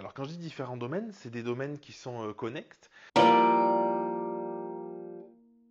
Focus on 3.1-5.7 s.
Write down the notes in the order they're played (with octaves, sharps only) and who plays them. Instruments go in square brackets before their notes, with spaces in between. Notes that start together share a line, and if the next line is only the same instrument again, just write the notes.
[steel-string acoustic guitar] F3 G3 D5 [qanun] A#3 E4 [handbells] A#5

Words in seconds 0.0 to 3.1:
Alors quand je dis différents domaines, c'est des domaines qui sont euh, connexes.